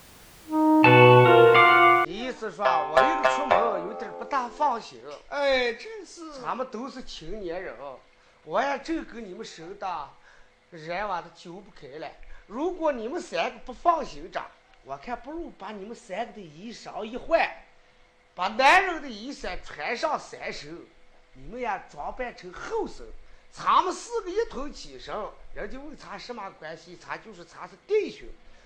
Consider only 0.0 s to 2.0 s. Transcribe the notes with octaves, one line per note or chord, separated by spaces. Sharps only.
D#4
B2 F#4 B4 A5
F4 A#4
F5 F#5 D6